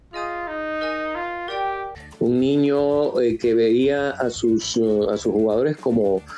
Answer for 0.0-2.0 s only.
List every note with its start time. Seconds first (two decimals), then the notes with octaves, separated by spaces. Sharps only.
0.13 F4 G#4 D#5 G#5 D#6 G6
0.48 D#4
0.81 A#4 D#5 G#5
1.15 F4
1.48 G4 A#4 D5 G5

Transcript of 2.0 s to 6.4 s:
un niño que veía a sus, a sus jugadores como,